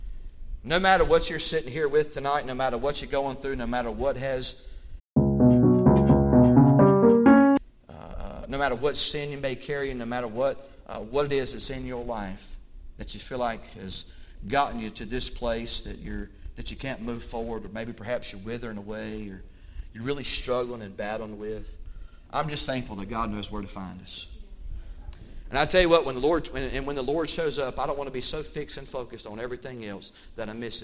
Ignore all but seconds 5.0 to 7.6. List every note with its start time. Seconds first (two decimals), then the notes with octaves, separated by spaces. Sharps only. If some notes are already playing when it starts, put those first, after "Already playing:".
5.16 C#2
5.40 B2
5.63 F#3
5.86 C#2
6.09 C#2
6.33 B2
6.56 C#3
6.79 G3
7.03 A#3
7.26 C#4